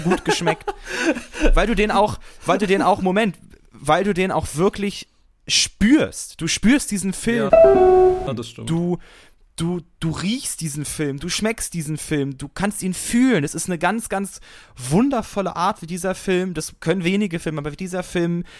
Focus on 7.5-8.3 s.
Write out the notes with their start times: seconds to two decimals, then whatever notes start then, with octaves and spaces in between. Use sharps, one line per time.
7.53 E5
7.64 G4
7.75 F#4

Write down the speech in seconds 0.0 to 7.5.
gut geschmeckt. weil du den auch, weil du den auch, Moment, weil du den auch wirklich spürst. Du spürst diesen Film.